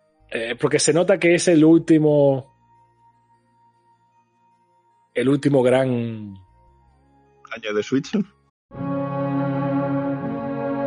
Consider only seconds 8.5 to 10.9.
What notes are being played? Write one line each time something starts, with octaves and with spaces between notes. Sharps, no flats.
C#3 F3 C#4
C#3 A#3 C#4